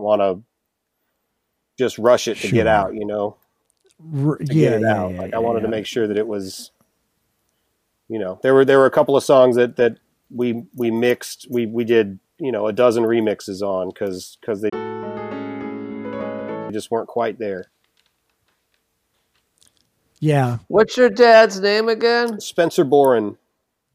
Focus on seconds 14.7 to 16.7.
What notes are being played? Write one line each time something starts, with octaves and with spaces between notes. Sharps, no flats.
A2 F#4 A4
G#3
G#4
C#4
A2 G#4
A2
B4
C#5
G#3 G#4 B4
B4
E3 A4 C#5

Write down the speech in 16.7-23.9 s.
just weren't quite there Yeah. What's your dad's name again? spencer Bohren